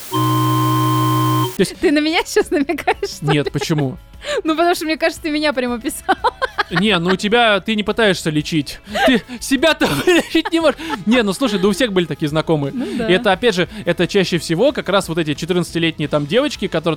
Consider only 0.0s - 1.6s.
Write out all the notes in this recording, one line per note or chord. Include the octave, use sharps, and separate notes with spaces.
B2 D#4 C6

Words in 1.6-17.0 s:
Ты на меня сейчас намекаешь? нет, почему? Ну, потому что, мне кажется, ты меня прямо писал. Не, ну у тебя, ты не пытаешься лечить. Ты себя-то лечить не можешь. Не, ну слушай, да у всех были такие знакомые. Ну да. И это, опять же, это чаще всего как раз вот эти 14-летние там девочки, которые